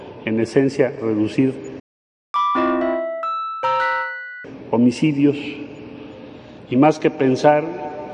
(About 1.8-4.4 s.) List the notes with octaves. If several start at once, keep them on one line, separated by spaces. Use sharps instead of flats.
B5 D6
C4 E4 F4 D#5
E5
E6
C5 A#5 E6
F#6 B6